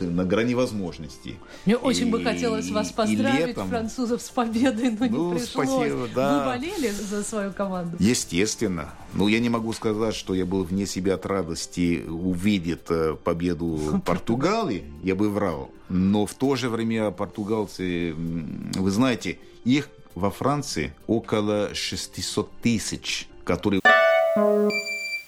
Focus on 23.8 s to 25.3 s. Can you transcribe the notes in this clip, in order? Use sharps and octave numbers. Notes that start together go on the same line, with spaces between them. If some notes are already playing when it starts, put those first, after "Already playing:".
D5 E5 F#5
G#3
D7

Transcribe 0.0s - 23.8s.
на грани возможностей. Мне и, очень бы хотелось вас поздравить, летом, французов, с победой, но ну, не пришлось. Спасибо, да. Вы болели за свою команду? Естественно. Ну, я не могу сказать, что я был вне себя от радости увидеть э, победу Португалии. Я бы врал. Но в то же время португалцы, вы знаете, их во Франции около 600 тысяч которые